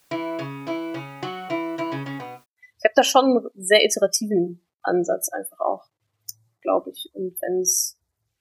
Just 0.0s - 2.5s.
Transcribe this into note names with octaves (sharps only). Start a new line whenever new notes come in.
E3 E4
C#3 C#4
E3 E4
C#3 C#4
F#3 F#4
E3 E4
E3 E4
C#3 C#4
C#3 C#4
B2 B3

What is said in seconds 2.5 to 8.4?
ich habe da schon einen sehr iterativen Ansatz einfach auch, glaube ich. Und wenn es,